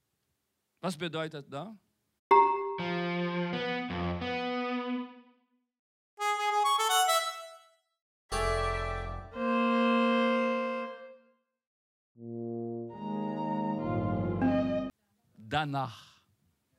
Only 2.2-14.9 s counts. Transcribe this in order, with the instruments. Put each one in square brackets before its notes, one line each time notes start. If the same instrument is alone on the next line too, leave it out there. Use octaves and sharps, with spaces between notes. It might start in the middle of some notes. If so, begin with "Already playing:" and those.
[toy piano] G4 A#5
[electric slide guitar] F3
B3
F2
B3
[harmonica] G#4
G#4
G#4
C#6
A4
F#5
E5
[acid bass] F1 [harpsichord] G#4 A4 C#5 [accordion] D5 G5 D6 [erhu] E5
[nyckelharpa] A#3 C5
[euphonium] A#2
[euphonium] D#2 [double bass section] G#3 [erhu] A#5
[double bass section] G1 A2 F3 [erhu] F4
[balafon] C4 [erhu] D#5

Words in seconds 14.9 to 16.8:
Danach.